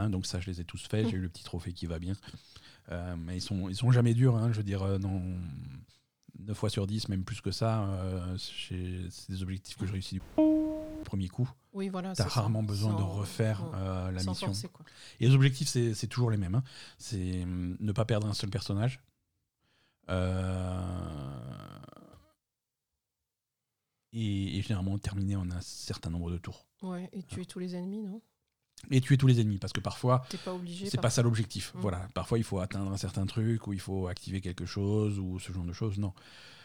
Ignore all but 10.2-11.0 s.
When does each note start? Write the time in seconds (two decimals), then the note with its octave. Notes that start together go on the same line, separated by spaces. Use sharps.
10.38 D#4